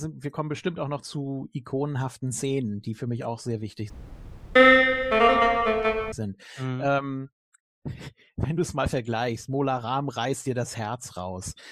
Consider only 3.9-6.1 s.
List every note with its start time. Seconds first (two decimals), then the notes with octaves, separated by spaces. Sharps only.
4.55 C4
5.11 A3
5.20 A#3
5.29 C4
5.41 A#3
5.65 A3
5.84 A3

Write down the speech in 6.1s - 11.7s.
sind. Mhm. Ähm, wenn du es mal vergleichst, Mola Ram reißt dir das Herz raus.